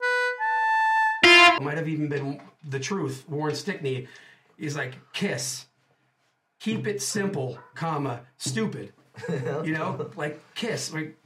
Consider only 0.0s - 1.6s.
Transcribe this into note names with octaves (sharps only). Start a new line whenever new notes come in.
B4
A5
E4 F4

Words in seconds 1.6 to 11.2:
It might have even been the truth. Warren Stickney is like kiss, keep it simple, comma stupid. You know, like kiss, like